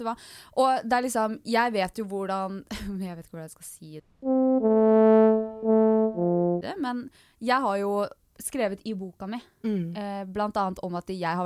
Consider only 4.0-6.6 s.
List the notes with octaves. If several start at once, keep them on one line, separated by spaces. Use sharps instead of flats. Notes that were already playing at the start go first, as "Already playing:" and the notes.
C4
A3
A3
F3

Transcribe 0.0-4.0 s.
hva. Og det er liksom, jeg vet jo hvordan Jeg vet ikke hvordan jeg skal si